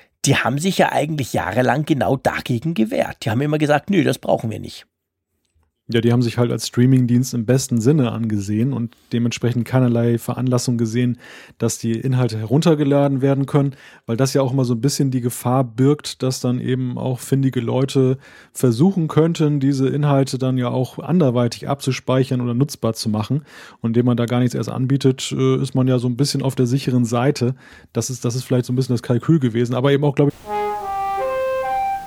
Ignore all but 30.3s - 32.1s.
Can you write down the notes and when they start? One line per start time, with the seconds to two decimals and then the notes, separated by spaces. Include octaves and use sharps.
30.46 G#3
30.81 G4
31.20 C5
31.64 G5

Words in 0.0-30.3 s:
die haben sich ja eigentlich jahrelang genau dagegen gewehrt. Die haben immer gesagt, nö, das brauchen wir nicht. Ja, die haben sich halt als Streamingdienst im besten Sinne angesehen und dementsprechend keinerlei Veranlassung gesehen, dass die Inhalte heruntergeladen werden können, weil das ja auch immer so ein bisschen die Gefahr birgt, dass dann eben auch findige Leute versuchen könnten, diese Inhalte dann ja auch anderweitig abzuspeichern oder nutzbar zu machen. Und indem man da gar nichts erst anbietet, äh, ist man ja so ein bisschen auf der sicheren Seite. Das ist, das ist vielleicht so ein bisschen das Kalkül gewesen, aber eben auch, glaube